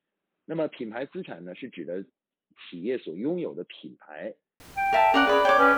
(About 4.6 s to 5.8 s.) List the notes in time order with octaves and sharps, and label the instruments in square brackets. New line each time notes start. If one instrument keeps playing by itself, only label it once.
[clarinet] G5
[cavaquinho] A#4 E5 A5
[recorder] C#4 [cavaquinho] A#4 D5 F#5
[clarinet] G#4 [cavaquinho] B4 B5 [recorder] D5
[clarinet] C#5 [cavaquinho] G5 D6
[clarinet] C#4 [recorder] B4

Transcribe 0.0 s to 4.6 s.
那么品牌资产呢是指的企业所拥有的品牌